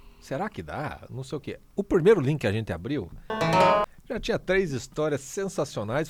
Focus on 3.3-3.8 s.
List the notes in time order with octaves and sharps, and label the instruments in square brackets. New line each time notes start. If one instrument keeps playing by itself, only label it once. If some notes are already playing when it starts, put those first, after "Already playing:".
Already playing: [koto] A3 B3
E3
F#3
G#3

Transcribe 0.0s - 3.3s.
Será que dá? Não sei o quê. O primeiro link que a gente abriu